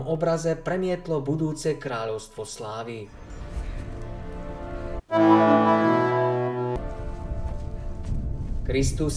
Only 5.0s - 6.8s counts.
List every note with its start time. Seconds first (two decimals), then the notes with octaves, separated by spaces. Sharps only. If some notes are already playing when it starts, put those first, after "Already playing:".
5.11 A2 E3 E4
5.28 E4
5.47 D4
5.64 E4
5.81 B2
6.51 B2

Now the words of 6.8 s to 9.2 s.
Kristus